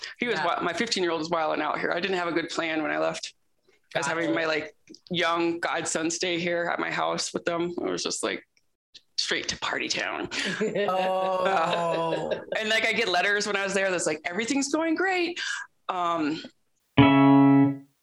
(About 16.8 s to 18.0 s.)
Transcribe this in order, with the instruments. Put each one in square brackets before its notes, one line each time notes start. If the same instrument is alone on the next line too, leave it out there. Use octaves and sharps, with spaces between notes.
[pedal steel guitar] C#3 E5